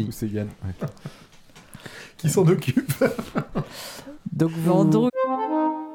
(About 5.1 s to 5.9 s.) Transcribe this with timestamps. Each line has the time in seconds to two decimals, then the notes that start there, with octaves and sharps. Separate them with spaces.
5.16 C5
5.26 C4
5.37 A4
5.47 D#4